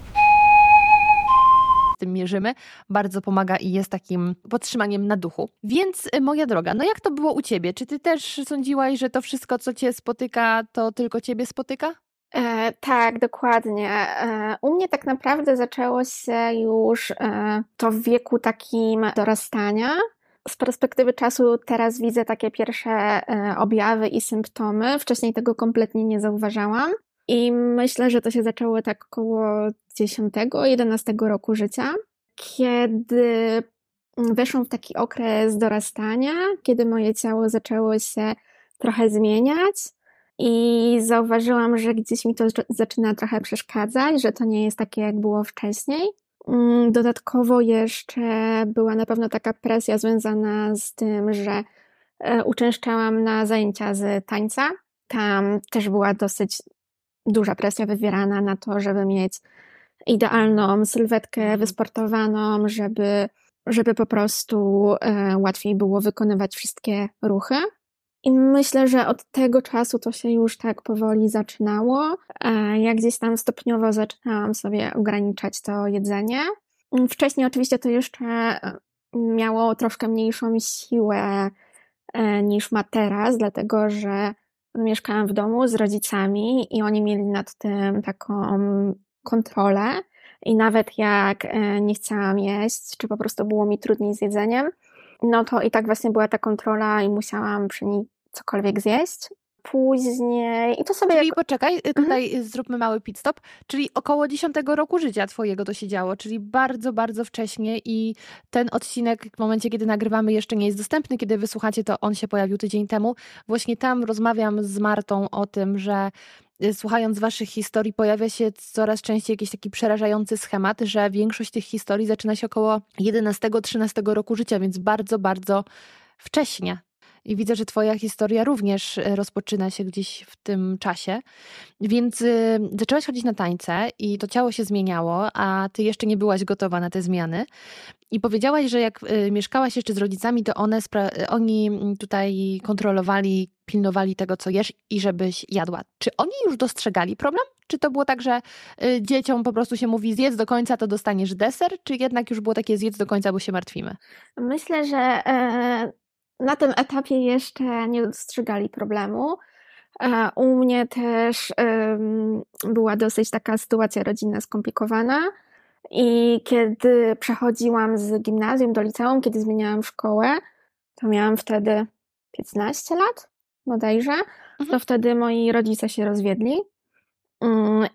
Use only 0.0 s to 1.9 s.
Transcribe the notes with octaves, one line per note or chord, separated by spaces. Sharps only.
G#5
C6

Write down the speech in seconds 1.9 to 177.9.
tym mierzymy, bardzo pomaga i jest takim podtrzymaniem na duchu. Więc y, moja droga, no jak to było u ciebie? Czy ty też sądziłaś, że to wszystko, co cię spotyka, to tylko ciebie spotyka? E, tak, dokładnie. E, u mnie tak naprawdę zaczęło się już e, to w wieku takim dorastania. Z perspektywy czasu teraz widzę takie pierwsze e, objawy i symptomy. Wcześniej tego kompletnie nie zauważałam. I myślę, że to się zaczęło tak około 10-11 roku życia, kiedy weszłam w taki okres dorastania, kiedy moje ciało zaczęło się trochę zmieniać i zauważyłam, że gdzieś mi to zaczyna trochę przeszkadzać, że to nie jest takie, jak było wcześniej. Mm, dodatkowo jeszcze była na pewno taka presja związana z tym, że e, uczęszczałam na zajęcia z tańca. Tam też była dosyć duża presja wywierana na to, żeby mieć idealną sylwetkę mhm. wysportowaną, żeby, żeby po prostu e, łatwiej było wykonywać wszystkie ruchy. I myślę, że od tego czasu to się już tak powoli zaczynało. E, jak gdzieś tam stopniowo zaczynałam sobie ograniczać to jedzenie. Wcześniej oczywiście to jeszcze e, miało troszkę mniejszą siłę e, niż ma teraz, dlatego że mieszkałam w domu z rodzicami i oni mieli nad tym taką kontrolę. I nawet jak nie chciałam jeść, czy po prostu było mi trudniej z jedzeniem, no to i tak właśnie była ta kontrola i musiałam przy niej cokolwiek zjeść. Później, i to sobie. Czyli jak... poczekaj, y, tutaj mhm. zróbmy mały pit stop. Czyli około 10 roku życia Twojego to się działo, czyli bardzo, bardzo wcześnie. I ten odcinek w momencie, kiedy nagrywamy, jeszcze nie jest dostępny. Kiedy wysłuchacie, to on się pojawił tydzień temu. Właśnie tam rozmawiam z Martą o tym, że słuchając waszych historii, pojawia się coraz częściej jakiś taki przerażający schemat, że większość tych historii zaczyna się około 11-13 roku życia, więc bardzo, bardzo wcześnie. I widzę, że Twoja historia również e, rozpoczyna się gdzieś w tym czasie. Więc y, zaczęłaś chodzić na tańce i to ciało się zmieniało, a Ty jeszcze nie byłaś gotowa na te zmiany. I powiedziałaś, że jak y, mieszkałaś jeszcze z rodzicami, to one oni tutaj kontrolowali, pilnowali tego, co jesz i żebyś jadła. Czy oni już dostrzegali problem? Czy to było tak, że y, dzieciom po prostu się mówi zjedz do końca, to dostaniesz deser? Czy jednak już było takie zjedz do końca, bo się martwimy? Myślę, że e, na tym etapie jeszcze nie dostrzegali problemu. E, u mnie też była dosyć taka sytuacja rodzinna skomplikowana. I kiedy przechodziłam z gimnazjum do liceum, kiedy zmieniałam szkołę, to miałam wtedy 15 lat bodajże, to mhm. wtedy moi rodzice się rozwiedli. Mm,